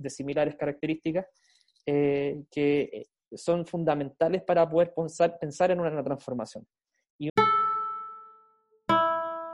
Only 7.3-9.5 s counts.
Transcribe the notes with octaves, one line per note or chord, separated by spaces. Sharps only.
A4
E4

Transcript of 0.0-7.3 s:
de similares características, que son fundamentales para poder pensar, en una transformación. Y